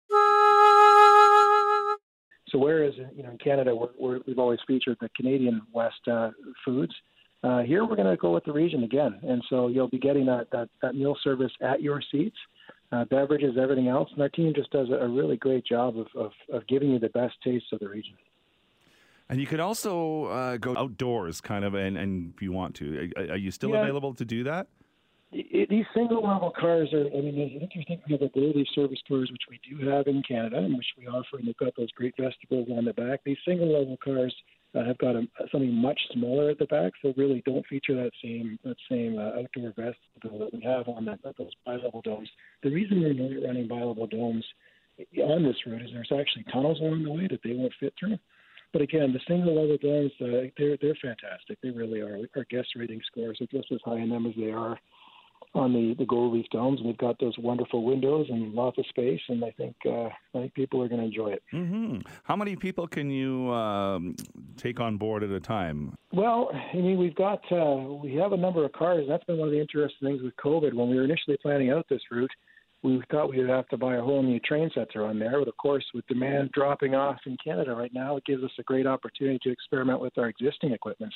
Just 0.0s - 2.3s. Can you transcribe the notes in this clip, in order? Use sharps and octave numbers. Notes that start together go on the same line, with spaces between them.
G#4 E6